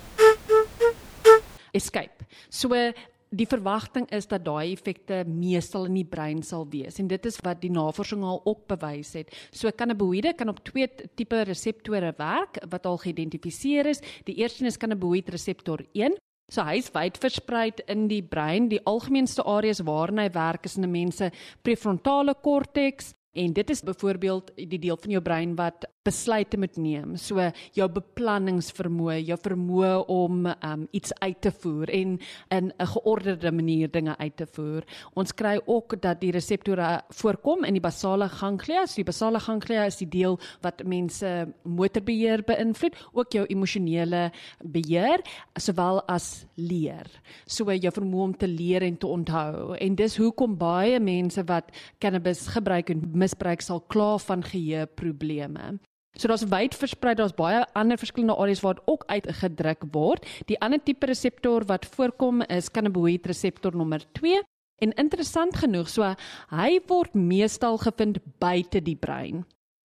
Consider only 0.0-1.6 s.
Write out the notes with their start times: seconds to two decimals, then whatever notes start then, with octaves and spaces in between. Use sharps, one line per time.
0.20 A4
0.49 A4
0.81 A#4
1.25 A4